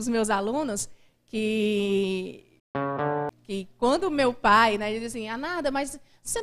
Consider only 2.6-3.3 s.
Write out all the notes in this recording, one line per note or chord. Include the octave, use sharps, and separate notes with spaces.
C#3
D3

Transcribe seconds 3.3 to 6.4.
que quando meu pai, né, ele dizia assim, ah, nada, mas você